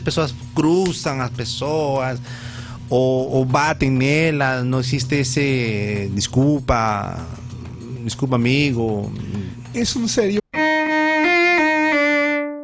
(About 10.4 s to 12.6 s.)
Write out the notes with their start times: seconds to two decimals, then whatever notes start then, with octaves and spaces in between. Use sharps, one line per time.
10.55 D#4
10.89 D#4
11.24 F4
11.58 D#4
11.92 D4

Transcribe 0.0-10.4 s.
pessoas cruzam as pessoas ou, ou batem nelas, não existe esse desculpa, desculpa amigo. Isso não seria